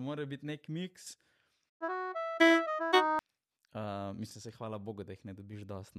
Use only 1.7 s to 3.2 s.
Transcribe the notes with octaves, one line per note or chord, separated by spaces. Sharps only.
E4
F#4
E5
E4 E5
E5
D#5
E4
D#4 F#4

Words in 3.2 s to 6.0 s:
Uh, mislim, se hvala Bogu, da jih ne dobiš dosti.